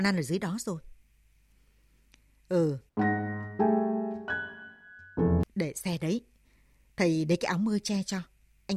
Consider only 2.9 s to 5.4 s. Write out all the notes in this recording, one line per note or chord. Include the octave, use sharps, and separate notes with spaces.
G#2 F#5 A#6
G3 A3 G#4 A4 G5 G#5
F#6 G#6
F1 E2 A4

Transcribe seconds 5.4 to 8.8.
để xe đấy. Thầy lấy cái áo mưa che cho. Anh